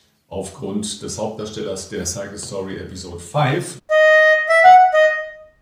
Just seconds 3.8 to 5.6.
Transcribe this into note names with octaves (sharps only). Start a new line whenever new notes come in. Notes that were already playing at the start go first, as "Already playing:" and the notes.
D#5
E5
F#5
D#5